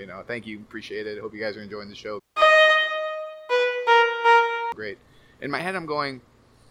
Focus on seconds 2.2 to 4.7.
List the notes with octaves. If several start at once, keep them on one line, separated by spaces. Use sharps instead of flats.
D#5
B4
A#4
A#4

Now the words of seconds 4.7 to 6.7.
Great. In my head, I'm going,